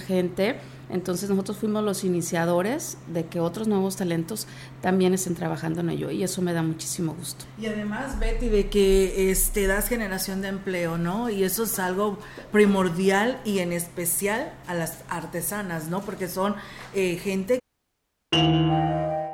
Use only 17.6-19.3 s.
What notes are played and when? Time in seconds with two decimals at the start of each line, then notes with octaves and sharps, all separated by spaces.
18.32 D#2 E3 F7 F#7
18.68 D#5 G5